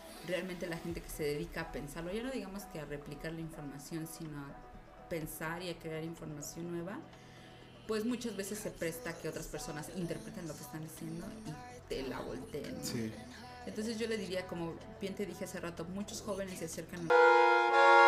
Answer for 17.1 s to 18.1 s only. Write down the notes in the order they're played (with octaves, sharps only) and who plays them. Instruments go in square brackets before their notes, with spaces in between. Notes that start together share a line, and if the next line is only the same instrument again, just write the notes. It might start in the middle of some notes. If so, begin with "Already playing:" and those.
Already playing: [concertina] F4 A#4 F5 G#5 [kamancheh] B4
[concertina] F4 A#4 F5 G#5 [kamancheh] C#5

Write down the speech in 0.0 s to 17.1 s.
realmente la gente que se dedica a pensarlo, ya no digamos que a replicar la información, sino a pensar y a crear información nueva, pues muchas veces se presta que otras personas interpreten lo que están diciendo y te la volteen. ¿no? Sí. Entonces yo le diría, como bien te dije hace rato, muchos jóvenes se acercan a